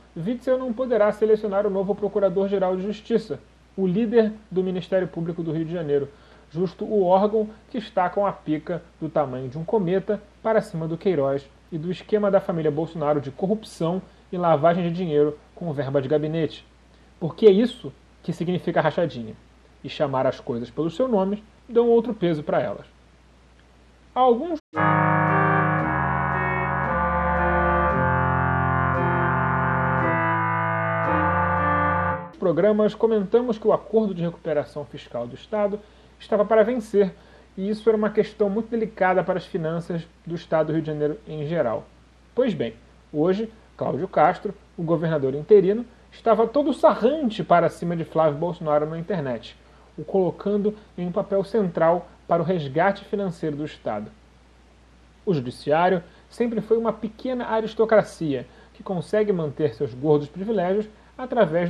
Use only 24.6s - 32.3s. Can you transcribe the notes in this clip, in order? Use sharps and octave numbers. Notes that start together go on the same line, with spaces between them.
G#2 D#3 F#3 G#4
G4
D#2 C#3 F#3
F#4
D2 D3 F3
F4
F2 C3 F3
E2 C3 F3 F4
A2 E3 E4
F#2 D3 F3 D#4
D4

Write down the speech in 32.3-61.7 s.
programas comentamos que o acordo de recuperação fiscal do Estado estava para vencer, e isso era uma questão muito delicada para as finanças do Estado do Rio de Janeiro em geral. Pois bem, hoje, Cláudio Castro, o governador interino, estava todo sarrante para cima de Flávio Bolsonaro na internet, o colocando em um papel central para o resgate financeiro do Estado. O judiciário sempre foi uma pequena aristocracia que consegue manter seus gordos privilégios através